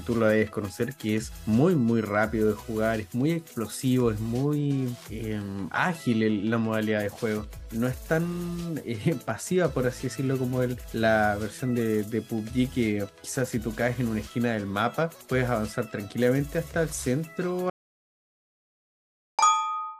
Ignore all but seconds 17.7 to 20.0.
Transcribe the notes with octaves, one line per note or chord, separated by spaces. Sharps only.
A5 D#6